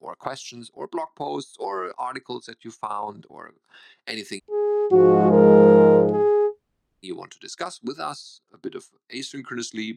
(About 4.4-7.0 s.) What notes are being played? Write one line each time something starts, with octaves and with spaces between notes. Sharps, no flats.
G#4
G#2 F3 G#3 F#4
A#4
G#4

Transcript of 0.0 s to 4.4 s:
or questions or blog posts or articles that you found or anything